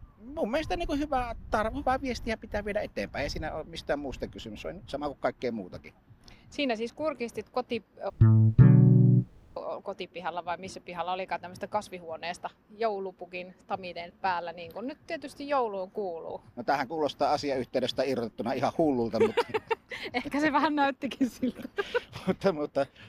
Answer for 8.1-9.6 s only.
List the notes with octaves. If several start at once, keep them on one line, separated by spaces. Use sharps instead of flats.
A2
B2 D3 F#3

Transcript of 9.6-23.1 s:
kotipihalla vai missä pihalla olikaan tämmöistä kasvihuoneesta joulupukin taminen päällä, niin kuin nyt tietysti jouluun kuuluu. No tähän kuulostaa asiayhteydestä irrotettuna ihan hullulta, mutta... Ehkä se vähän näyttikin siltä. mutta, mutta